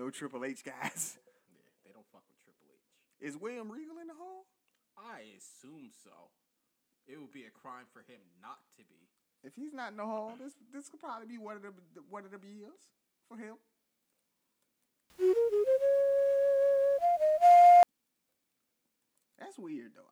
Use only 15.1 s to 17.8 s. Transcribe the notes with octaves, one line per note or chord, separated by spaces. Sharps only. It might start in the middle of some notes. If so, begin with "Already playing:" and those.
F#4
A#4
G#4
C5
C#5
F5
D#5
F5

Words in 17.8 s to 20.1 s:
That's weird though.